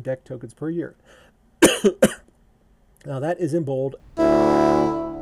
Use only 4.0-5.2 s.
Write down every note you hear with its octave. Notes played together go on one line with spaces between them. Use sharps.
D2 E4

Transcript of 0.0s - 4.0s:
deck tokens per year. now, that is in bold,